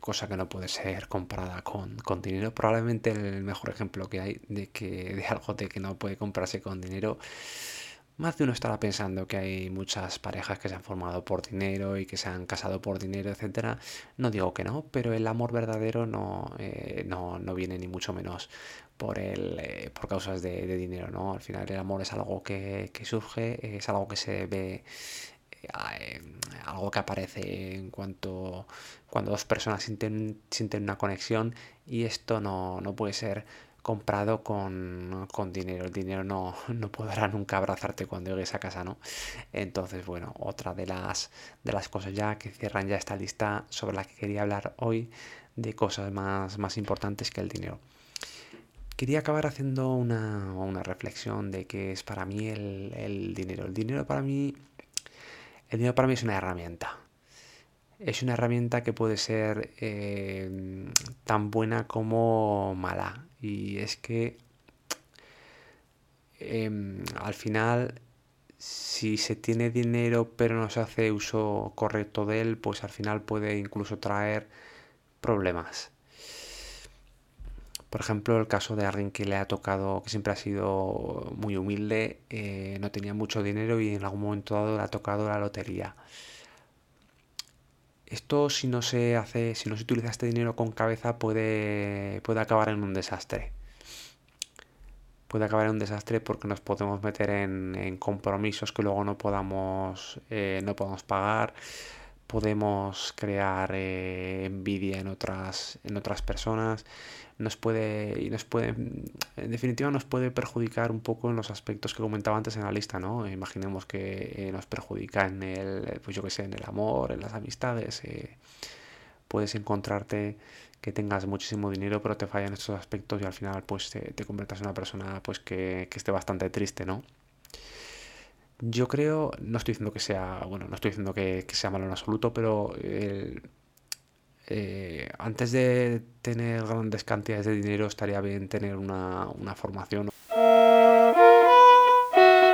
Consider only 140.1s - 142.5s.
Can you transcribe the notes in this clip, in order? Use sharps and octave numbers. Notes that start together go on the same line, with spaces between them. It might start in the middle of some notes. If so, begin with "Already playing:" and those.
A#3 E5
F4 A#4
B4
F#4 E5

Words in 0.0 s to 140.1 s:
cosa que no puede ser comparada con, dinero. Probablemente el mejor ejemplo que hay de, que, de algo de que no puede comprarse con dinero. Más de uno estará pensando que hay muchas parejas que se han formado por dinero y que se han casado por dinero, etcétera. No digo que no, pero el amor verdadero no, eh, no, viene ni mucho menos por el, eh, por causas de, dinero, ¿no? Al final el amor es algo que, que surge, es algo que se ve algo que aparece en cuanto cuando dos personas sienten, una conexión y esto no, puede ser comprado con, dinero. El dinero no, no, podrá nunca abrazarte cuando llegues a casa, ¿no? Entonces, bueno, otra de las, de las cosas ya que cierran ya esta lista sobre la que quería hablar hoy de cosas más, más importantes que el dinero. Quería acabar haciendo una, una reflexión de qué es para mí el, el dinero. El dinero para mí el dinero para mí es una herramienta. Es una herramienta que puede ser eh, tan buena como mala. Y es que em, al final, si se tiene dinero pero no se hace uso correcto de él, pues al final puede incluso traer problemas. Por ejemplo, el caso de alguien que le ha tocado, que siempre ha sido muy humilde, eh, no tenía mucho dinero y en algún momento dado le ha tocado la lotería. Esto si no se hace, si no se utiliza este dinero con cabeza puede, puede acabar en un desastre. Puede acabar en un desastre porque nos podemos meter en, compromisos que luego no podamos, eh, no podamos pagar podemos crear eh, envidia en otras, en otras personas, nos puede, y nos puede, en definitiva nos puede perjudicar un poco en los aspectos que comentaba antes en la lista, ¿no? Imaginemos que eh, nos perjudica en el, pues yo que sé, en el amor, en las amistades, eh, puedes encontrarte que tengas muchísimo dinero pero te fallan estos aspectos y al final pues te, conviertas en una persona pues que, que esté bastante triste, ¿no? Yo creo, no estoy diciendo que sea, bueno, no estoy diciendo que, sea malo en absoluto, pero eh, antes de tener grandes cantidades de dinero estaría bien tener una, formación